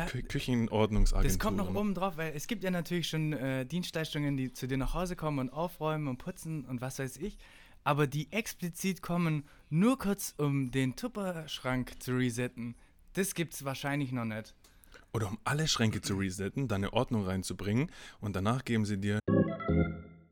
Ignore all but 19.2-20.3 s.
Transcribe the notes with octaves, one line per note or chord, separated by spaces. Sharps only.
G#2 E3 G3 C4 C#5
E5
E5
E2 E3 G#3 C4 F5